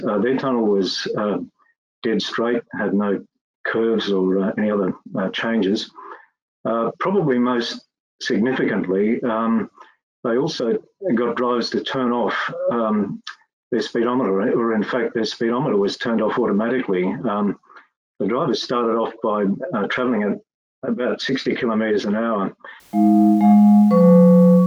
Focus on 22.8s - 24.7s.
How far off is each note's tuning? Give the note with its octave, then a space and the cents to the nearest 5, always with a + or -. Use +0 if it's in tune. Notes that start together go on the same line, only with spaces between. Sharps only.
G#3 +0 E4 -45 F5 +0
G#3 +0 F5 +35
F#3 -40 B4 +45 C#6 +25